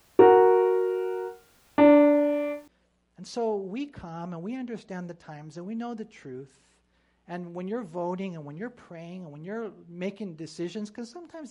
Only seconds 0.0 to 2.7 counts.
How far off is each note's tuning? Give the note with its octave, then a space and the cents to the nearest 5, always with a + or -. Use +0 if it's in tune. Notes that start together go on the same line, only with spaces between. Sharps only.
F#4 +0 A#4 +0
D4 -10 A5 +45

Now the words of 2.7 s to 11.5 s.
And so we come and we understand the times and we know the truth. And when you're voting and when you're praying and when you're making decisions, because sometimes